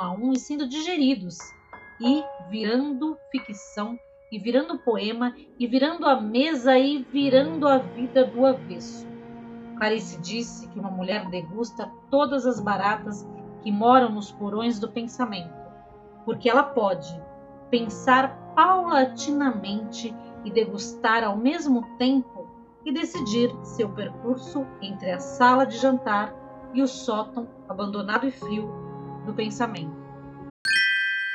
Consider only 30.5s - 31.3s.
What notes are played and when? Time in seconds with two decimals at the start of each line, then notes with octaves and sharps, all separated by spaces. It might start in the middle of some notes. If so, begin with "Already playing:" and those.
30.65 G6
30.68 A6
30.70 D#7
30.73 G7
30.76 B6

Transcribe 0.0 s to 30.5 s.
a um e sendo digeridos, e virando ficção, e virando poema, e virando a mesa, e virando a vida do avesso. Clarice disse que uma mulher degusta todas as baratas que moram nos porões do pensamento, porque ela pode pensar paulatinamente e degustar ao mesmo tempo e decidir seu percurso entre a sala de jantar e o sótão abandonado e frio do pensamento.